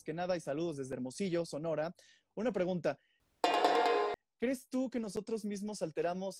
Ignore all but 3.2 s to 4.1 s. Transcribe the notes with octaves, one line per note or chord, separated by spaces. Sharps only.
F3
G#3
F3
A#3
G#3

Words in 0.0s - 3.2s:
que nada y saludos desde Hermosillo, Sonora. Una pregunta,